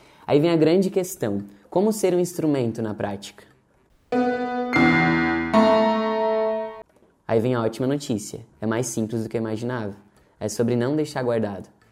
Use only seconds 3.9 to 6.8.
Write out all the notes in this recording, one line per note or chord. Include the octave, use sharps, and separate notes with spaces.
B3
E2 C7
A3 A#5 C#6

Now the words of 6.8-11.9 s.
Aí vem a ótima notícia: é mais simples do que eu imaginava. É sobre não deixar guardado.